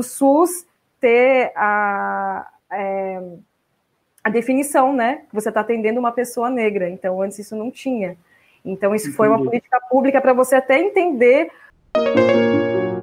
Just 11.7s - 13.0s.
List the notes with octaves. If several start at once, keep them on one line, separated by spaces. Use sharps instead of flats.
A#3 D#5
C#5
A#2 C5
C#5
A#3
A#2
F#3